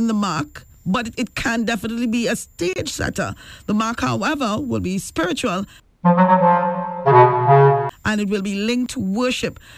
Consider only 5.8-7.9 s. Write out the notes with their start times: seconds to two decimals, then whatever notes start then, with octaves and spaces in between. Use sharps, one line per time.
6.05 F3
6.17 F#3
6.28 F#3
6.40 F3
7.06 C#3
7.12 B2
7.47 C#3